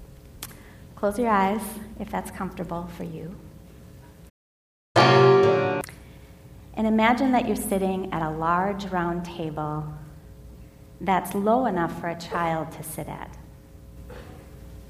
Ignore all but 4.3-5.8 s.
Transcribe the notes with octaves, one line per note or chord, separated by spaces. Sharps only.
C3 F#3 A#3 C#4 F4
D3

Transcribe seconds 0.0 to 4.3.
Close your eyes if that's comfortable for you.